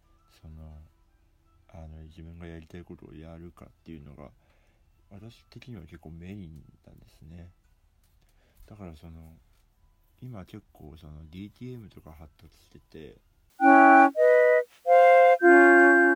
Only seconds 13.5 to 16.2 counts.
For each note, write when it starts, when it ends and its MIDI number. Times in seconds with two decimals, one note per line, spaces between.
13.60 14.05 61
13.60 14.05 64
13.60 14.05 79
13.60 14.05 90
14.17 14.58 71
14.17 14.58 75
14.85 15.32 72
14.85 15.32 77
15.41 16.13 61
15.41 16.13 65
15.41 16.13 91